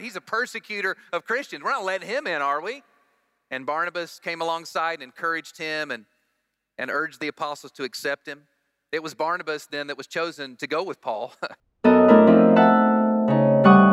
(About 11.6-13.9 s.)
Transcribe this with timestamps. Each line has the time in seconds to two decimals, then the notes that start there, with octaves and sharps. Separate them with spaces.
11.84 F#2 B3 A4 A#4 D#5 D#6
12.08 A3 D4 E4 A#4
12.27 F3 C4 D#4 D#5 E5
12.56 E5 F#5 A5 E6
13.28 C#3 D#4
13.64 D2 G3 F#5 C#6 D#6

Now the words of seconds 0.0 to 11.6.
He's a persecutor of Christians. We're not letting him in, are we? And Barnabas came alongside and encouraged him and, and urged the apostles to accept him. It was Barnabas then that was chosen to go with Paul.